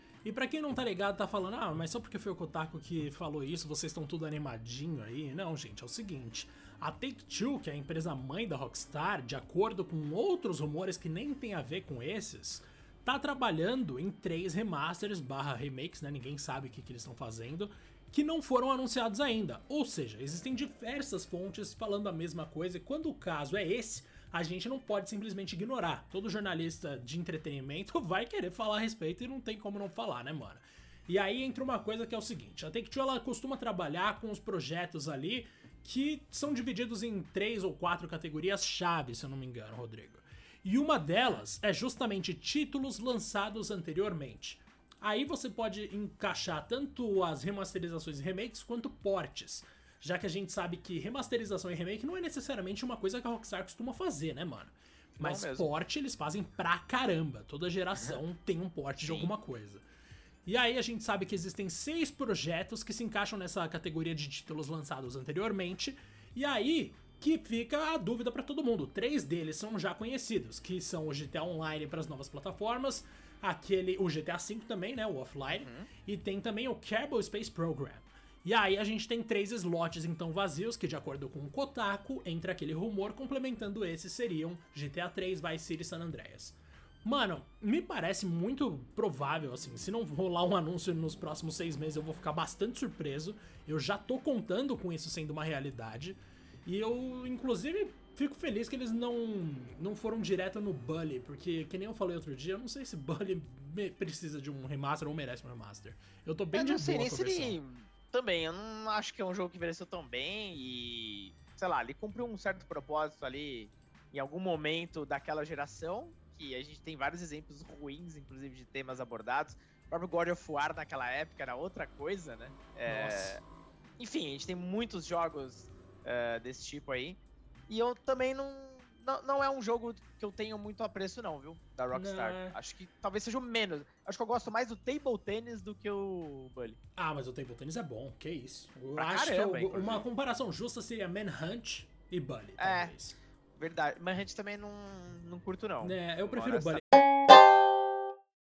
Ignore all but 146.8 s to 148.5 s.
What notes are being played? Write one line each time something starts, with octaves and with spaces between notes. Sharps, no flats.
C#4
D4 G4 C5 D#5 A5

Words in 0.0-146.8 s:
E para quem não tá ligado, tá falando, ah, mas só porque foi o Kotaku que falou isso, vocês estão tudo animadinho aí. Não, gente, é o seguinte: a Take-Two, que é a empresa mãe da Rockstar, de acordo com outros rumores que nem tem a ver com esses, tá trabalhando em três remasters barra remakes, né? Ninguém sabe o que, que eles estão fazendo, que não foram anunciados ainda. Ou seja, existem diversas fontes falando a mesma coisa, e quando o caso é esse a gente não pode simplesmente ignorar. Todo jornalista de entretenimento vai querer falar a respeito e não tem como não falar, né, mano? E aí entra uma coisa que é o seguinte, a Take-Two ela costuma trabalhar com os projetos ali que são divididos em três ou quatro categorias chave, se eu não me engano, Rodrigo. E uma delas é justamente títulos lançados anteriormente. Aí você pode encaixar tanto as remasterizações e remakes quanto portes já que a gente sabe que remasterização e remake não é necessariamente uma coisa que a Rockstar costuma fazer, né, mano? Mas porte eles fazem pra caramba. Toda geração uhum. tem um porte de alguma coisa. E aí a gente sabe que existem seis projetos que se encaixam nessa categoria de títulos lançados anteriormente. E aí, que fica a dúvida para todo mundo. Três deles são já conhecidos, que são o GTA Online para as novas plataformas, aquele o GTA V também, né, o offline, uhum. e tem também o Kerbal Space Program. E aí a gente tem três slots então vazios que de acordo com o Kotaku, entre aquele rumor complementando esses seriam GTA 3, Vice City e San Andreas. Mano, me parece muito provável, assim, se não rolar um anúncio nos próximos seis meses, eu vou ficar bastante surpreso. Eu já tô contando com isso sendo uma realidade. E eu, inclusive, fico feliz que eles não, não foram direto no Bully, porque, que nem eu falei outro dia, eu não sei se Bully precisa de um remaster ou merece um remaster. Eu tô bem eu de não sei nem se ele... Também, eu não acho que é um jogo que envelheceu tão bem e... Sei lá, ele cumpriu um certo propósito ali em algum momento daquela geração, que a gente tem vários exemplos ruins, inclusive, de temas abordados. O próprio God of War naquela época era outra coisa, né? É... Enfim, a gente tem muitos jogos uh, desse tipo aí. E eu também não, não. Não é um jogo que eu tenho muito apreço, não, viu? Da Rockstar. Não. Acho que talvez seja o menos. Acho que eu gosto mais do Table Tennis do que o Bully. Ah, mas o Table Tennis é bom, que isso. Eu pra acho caramba, que eu, uma comparação justa seria Manhunt e Bully, é. talvez. É. Verdade. Manhunt também não, não curto, não. É, eu prefiro Bully.